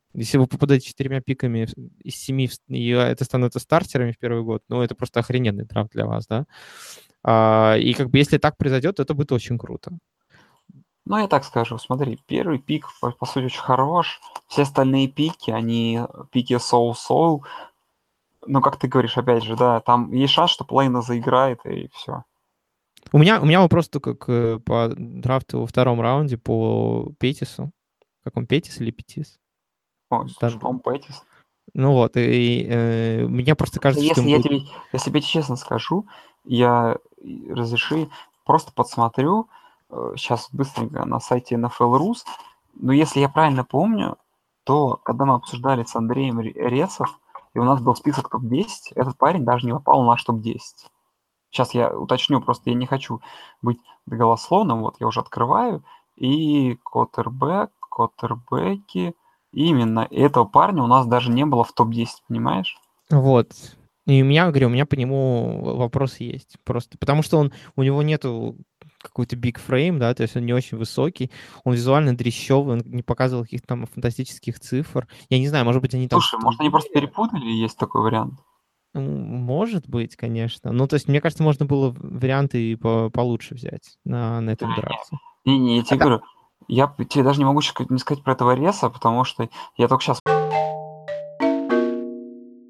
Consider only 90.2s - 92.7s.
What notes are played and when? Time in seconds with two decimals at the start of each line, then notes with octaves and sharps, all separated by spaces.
90.26 D#3 A4 C5 G5 C#6 D6
90.51 D#5 G5 A5
91.08 D5
91.40 C#4 E4 A#4 E5
91.69 B3 F4 F#4 A#4 D#5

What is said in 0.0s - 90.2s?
Если вы попадаете четырьмя пиками из семи, и это становится стартерами в первый год, ну, это просто охрененный драфт для вас, да. А, и как бы если так произойдет, то это будет очень круто. Ну, я так скажу, смотри, первый пик, по, по сути, очень хорош. Все остальные пики, они пики соу-соу. Ну, как ты говоришь, опять же, да, там есть шанс, что половина заиграет, и все. У меня, у меня вопрос только к, по драфту во втором раунде по Петису. Как он, Петис или Петис? О, он Петис. Ну вот, и, и э, мне просто кажется, если что... Я будет... тебе, если тебе честно скажу, я разреши, просто подсмотрю э, сейчас быстренько на сайте NFL.rus, но если я правильно помню, то когда мы обсуждали с Андреем Ресов, и у нас был список топ-10, этот парень даже не попал в наш топ-10. Сейчас я уточню, просто я не хочу быть голословным. Вот я уже открываю. И Коттербэк, Коттербеки. Именно этого парня у нас даже не было в топ-10, понимаешь? Вот. И у меня, говорю, у меня по нему вопрос есть. Просто потому что он, у него нету какой-то big frame, да, то есть он не очень высокий, он визуально дрещевый, он не показывал каких-то там фантастических цифр. Я не знаю, может быть, они там... Слушай, может, они просто перепутали, есть такой вариант? Может быть, конечно. Ну, то есть, мне кажется, можно было варианты и по получше взять на, на этом драться. Не-не, я тебе говорю, я тебе даже не могу не сказать про этого Реса, потому что я только сейчас